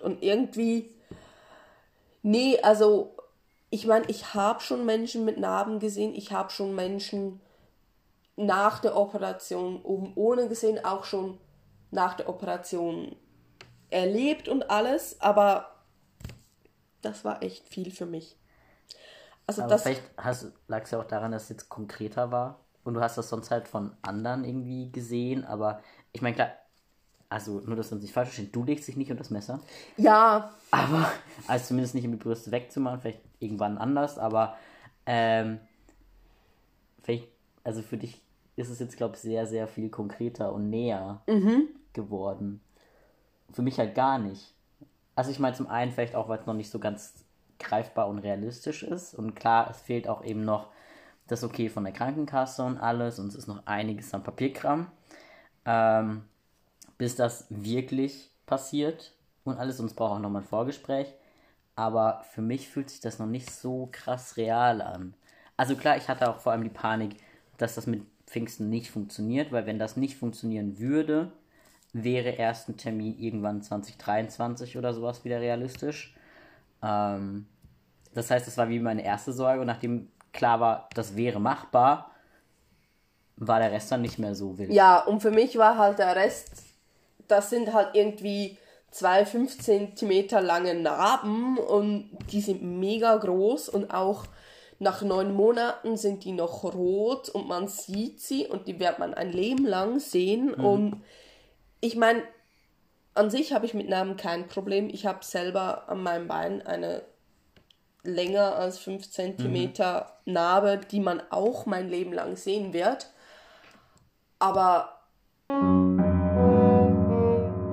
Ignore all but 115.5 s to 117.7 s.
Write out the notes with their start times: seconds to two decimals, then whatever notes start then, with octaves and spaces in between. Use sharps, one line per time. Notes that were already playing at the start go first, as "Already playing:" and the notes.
Already playing: C#4
115.61 F#2
115.98 F2
116.35 F#2 B3
116.43 G#2
116.51 F#2
116.71 F2
117.09 A#3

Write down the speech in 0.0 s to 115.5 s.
Und irgendwie, nee, also, ich meine, ich habe schon Menschen mit Narben gesehen, ich habe schon Menschen nach der Operation oben ohne gesehen, auch schon nach der Operation erlebt und alles, aber das war echt viel für mich. Also Aber das, vielleicht lag es ja auch daran, dass es jetzt konkreter war. und du hast das sonst halt von anderen irgendwie gesehen, aber ich meine, klar, also nur, dass wir uns nicht falsch verstehen, du legst dich nicht unter das Messer. Ja. Aber, also zumindest nicht um die Brüste wegzumachen, vielleicht irgendwann anders, aber ähm, vielleicht, also für dich ist es jetzt, glaube ich, sehr, sehr viel konkreter und näher Mhm. geworden. Für mich halt gar nicht. Also ich meine zum einen vielleicht auch, weil es noch nicht so ganz greifbar und realistisch ist. Und klar, es fehlt auch eben noch das Okay von der Krankenkasse und alles. Und es ist noch einiges an Papierkram. Ähm, bis das wirklich passiert und alles. Und es braucht auch nochmal ein Vorgespräch. Aber für mich fühlt sich das noch nicht so krass real an. Also klar, ich hatte auch vor allem die Panik, dass das mit Pfingsten nicht funktioniert, weil wenn das nicht funktionieren würde, wäre erst ein Termin irgendwann 2023 oder sowas wieder realistisch. Ähm, das heißt, das war wie meine erste Sorge und nachdem klar war, das wäre machbar, war der Rest dann nicht mehr so wild. Ja, und für mich war halt der Rest, das sind halt irgendwie zwei 5 cm lange Narben und die sind mega groß und auch nach neun Monaten sind die noch rot und man sieht sie und die wird man ein Leben lang sehen. Und ich meine, an sich habe ich mit Narben kein Problem. Ich habe selber an meinem Bein eine länger als 5 cm Narbe, die man auch mein Leben lang sehen wird. Aber